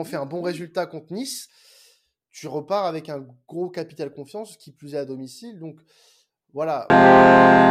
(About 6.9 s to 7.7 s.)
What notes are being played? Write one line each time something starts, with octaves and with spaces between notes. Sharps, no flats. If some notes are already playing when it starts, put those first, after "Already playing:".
Already playing: C3 F3 G#3
G4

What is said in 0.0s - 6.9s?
fait un bon résultat contre Nice, tu repars avec un gros capital confiance, qui plus est à domicile. Donc voilà,